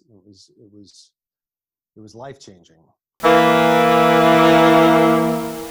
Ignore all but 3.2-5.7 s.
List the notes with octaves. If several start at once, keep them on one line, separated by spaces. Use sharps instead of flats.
E3 A#3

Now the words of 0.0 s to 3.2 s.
It was it was it was life changing.